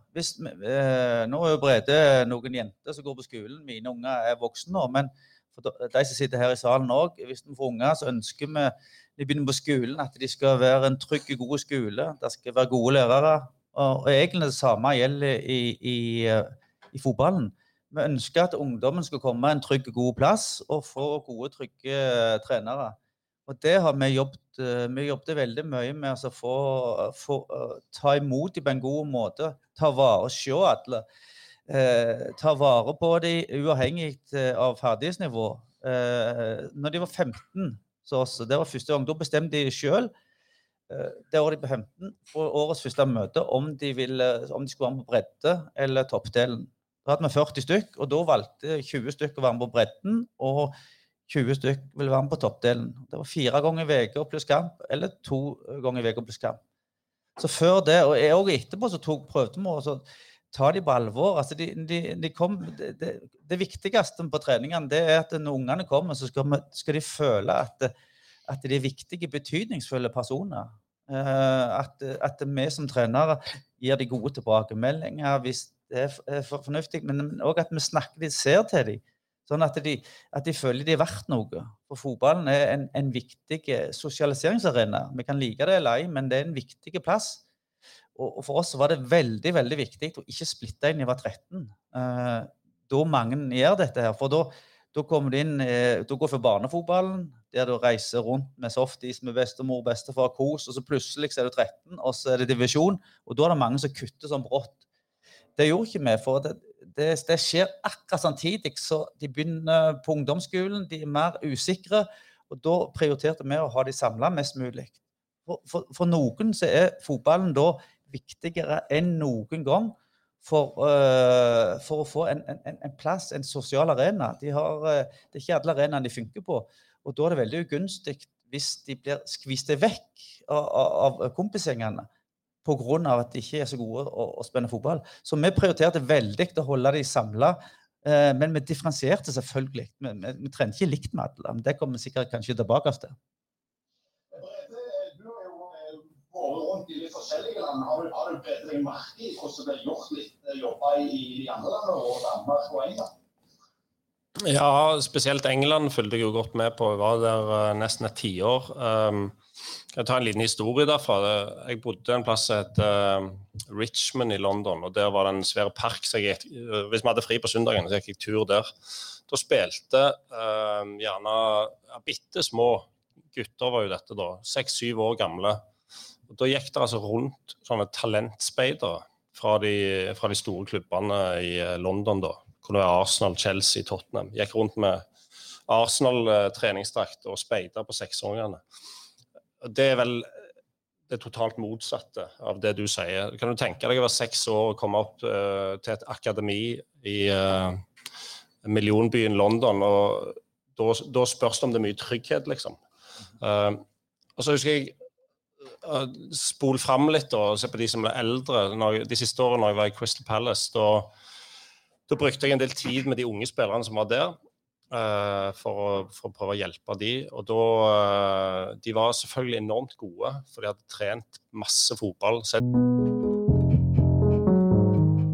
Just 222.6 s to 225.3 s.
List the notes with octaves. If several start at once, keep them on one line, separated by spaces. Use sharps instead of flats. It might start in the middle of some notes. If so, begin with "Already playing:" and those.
Already playing: B2
B3
G#3
G#3
F1
F1
F1
G#3
F#3
G#2
D#3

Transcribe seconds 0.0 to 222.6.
Hvis, eh, nå er jo Brede noen jenter som går på skolen. Mine unger er voksne nå. Men for de som sitter her i salen òg, hvis vi får unger, så ønsker vi de begynner på skolen, at de skal være en trygg, god skole. Det skal være gode lærere. Og, og egentlig det samme gjelder i, i, eh, i, fotballen. Vi ønsker at ungdommen skal komme en trygg, god plass og få gode, trygge uh, trenere. Og det har vi jobbet, uh, vi jobbet veldig mye med altså, å få, få uh, ta imot dem på en god måte. Ta vare, se alle. ta vare på dem uavhengig av ferdighetsnivå. når de var 15 så også, det var første gang. Da bestemte de sjøl, eh, det året de på 15, på årets første møte, om de, ville, om de skulle være med på bredde eller toppdelen. Da hadde vi 40 stykk, og da valgte 20 stykk å være med på bredden, og 20 stykk ville være med på toppdelen. Det var fire ganger i uka pluss kamp, eller to ganger i uka pluss kamp. Så før det, og jeg òg etterpå, så tok, prøvde vi å ta de på alvor. Altså de, de, de kom, det, det, viktigste på treningene det er at når ungene kommer, så skal, vi, skal de føle at, at, de er viktige, betydningsfulle personer. Uh, at, at, vi som trenere gir de gode tilbakemeldinger hvis det er fornuftig, men òg at vi snakker de ser til dem. Sånn at de, at de, føler de er verdt noe. For fotballen er en, en viktig sosialiseringsarena. Vi kan like det eller ei, men det er en viktig plass. Og, for oss var det veldig veldig viktig å ikke splitte inn i var 13. Eh, da mange gjør dette her. For da, kommer du inn eh, Da går for barnefotballen, der du reiser rundt med softis med bestemor, bestefar, kos, og så plutselig er du 13, og så er det divisjon. Og da er det mange som kutter sånn brått. Det gjorde ikke vi. for det, det, det, skjer akkurat samtidig. Så de begynner på ungdomsskolen, de er mer usikre. Og da prioriterte vi å ha de samla mest mulig. For, for, for, noen så er fotballen da viktigere enn noen gang for, uh, for å få en, en, en, plass, en sosial arena. De har, uh, det er ikke alle arenaene de funker på. Og da er det veldig ugunstig hvis de blir skvist vekk av, av kompisgjengene pga. at de ikke er så gode å, å spille fotball. Så vi prioriterte veldig å holde de samla. Eh, men vi differensierte selvfølgelig. Vi, vi, vi trener ikke likt med alle. men Det kommer vi sikkert kanskje tilbake til vært rundt i litt forskjellige land. Har du, har bedt merke i hvordan det er gjort litt eh, jobber i, i de andre landene, og Danmark og England? Ja, spesielt England fulgte jeg jo godt med på. Jeg var der uh, nesten et tiår. Um, jeg tar en liten historie derfra. Jeg bodde en plass som het uh, Richmond i London. og Der var det en svær park. så jeg, uh, Hvis vi hadde fri på søndagen, så gikk jeg tur der. Da spilte uh, gjerne ja, bitte små gutter, var jo dette da, seks-syv år gamle, og Da gikk det altså rundt sånne talentspeidere fra, fra, de store klubbene i eh, London. da, Kunne være Arsenal, Chelsea, Tottenham. Gikk rundt med Arsenal-treningsdrakt og speida på seksåringene. Det er vel det totalt motsatte av det du sier. Kan du tenke deg å være seks år og komme opp uh, til et akademi i uh, millionbyen London, og da spørs det om det er mye trygghet, liksom. Uh, og så husker jeg spole fram litt og se på de som ble eldre. De siste årene når jeg var i Crystal Palace, da, da, brukte jeg en del tid med de unge spillerne som var der. Uh, for, å, for, å, prøve å hjelpe de. Og da uh, De var selvfølgelig enormt gode, for de hadde trent masse fotball Se,